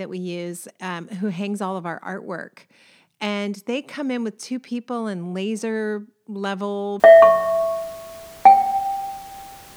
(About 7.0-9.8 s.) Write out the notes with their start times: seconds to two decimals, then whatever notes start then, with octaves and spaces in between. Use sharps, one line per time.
7.04 E5
7.22 C#6
8.45 G5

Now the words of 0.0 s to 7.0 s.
that we use um, who hangs all of our artwork. And they come in with two people and laser level